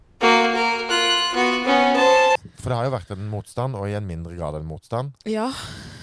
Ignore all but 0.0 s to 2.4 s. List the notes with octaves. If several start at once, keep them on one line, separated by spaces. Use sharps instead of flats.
A#3 F#4
A#4
F4 F#6
B3 F#4
B3 C#4
C5 A5